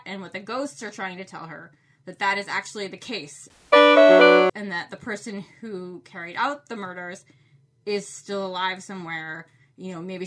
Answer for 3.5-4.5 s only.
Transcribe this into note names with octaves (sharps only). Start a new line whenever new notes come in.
D4 B4 D5
C#5 E5
F#3
B4 D5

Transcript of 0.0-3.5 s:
and what the ghosts are trying to tell her, that that is actually the case,